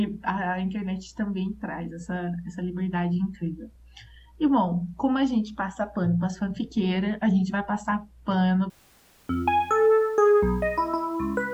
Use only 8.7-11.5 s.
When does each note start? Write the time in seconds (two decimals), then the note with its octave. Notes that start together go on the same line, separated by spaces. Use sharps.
9.29 F2
9.47 G#5
9.71 A4
10.18 G#4
10.43 B1
10.62 D#5
10.77 E4
10.94 E4
11.20 C#2
11.37 B4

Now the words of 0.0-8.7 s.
a, a internet também traz essa, essa liberdade incrível. E bom, como a gente passa pano para as fanfiqueiras, a gente vai passar pano